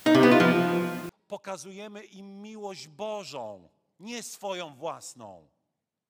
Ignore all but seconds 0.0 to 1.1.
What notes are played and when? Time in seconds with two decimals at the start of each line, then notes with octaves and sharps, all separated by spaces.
0.06 D#4
0.15 C3
0.23 B3
0.31 F4
0.40 F3